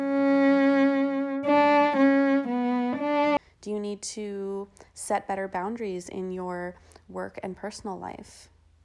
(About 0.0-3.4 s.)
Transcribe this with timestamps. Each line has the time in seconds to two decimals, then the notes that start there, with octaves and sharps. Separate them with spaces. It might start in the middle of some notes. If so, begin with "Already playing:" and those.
Already playing: C#4
1.46 D4
1.96 C#4
2.47 B3
2.99 D4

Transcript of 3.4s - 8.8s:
Do you need to set better boundaries in your work and personal life?